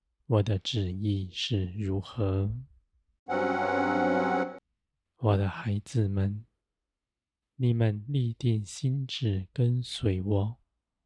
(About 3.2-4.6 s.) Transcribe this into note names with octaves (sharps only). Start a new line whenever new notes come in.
G2 F#3 C4 C#4 F#5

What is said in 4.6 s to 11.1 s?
我的孩子们。你们立定心志跟随我，